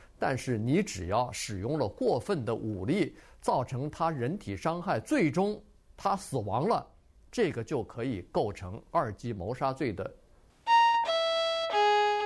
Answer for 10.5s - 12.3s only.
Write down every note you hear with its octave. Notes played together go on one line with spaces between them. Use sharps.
A#5
E5
G#4